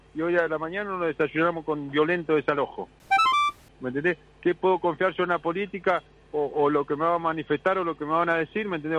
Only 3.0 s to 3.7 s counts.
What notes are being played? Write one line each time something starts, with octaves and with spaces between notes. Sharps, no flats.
G5
E6
C6
D6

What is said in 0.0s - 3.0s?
y hoy a la mañana nos desayunamos con violento desalojo.